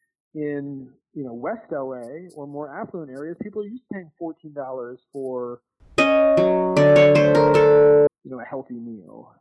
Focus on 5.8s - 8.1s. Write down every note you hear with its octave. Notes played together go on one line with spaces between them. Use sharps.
C#4 D#5
F#3
D3 D5
C#5
A3 C5
A#4
D4 A4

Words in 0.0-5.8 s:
in you know West LA or more affluent areas, people are used to paying fourteen dollars for